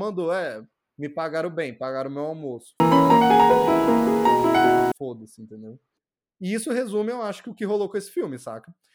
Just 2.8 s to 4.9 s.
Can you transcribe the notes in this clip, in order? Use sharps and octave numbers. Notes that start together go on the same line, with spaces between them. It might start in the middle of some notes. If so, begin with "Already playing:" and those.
Already playing: E3 A#3 A#5
C#4 B5
A#3 A#5
F#5
G#4 G#5
A#5
B4
E4
A#3
G#4
B2 A#5
E4
F#5
B2